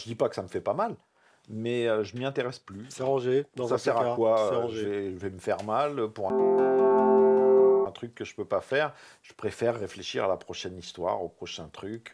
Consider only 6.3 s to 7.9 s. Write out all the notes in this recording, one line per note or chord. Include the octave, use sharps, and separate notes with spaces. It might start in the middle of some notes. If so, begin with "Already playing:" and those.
Already playing: C3 A3
F3
C3
A3
C3
C3
C3
F#3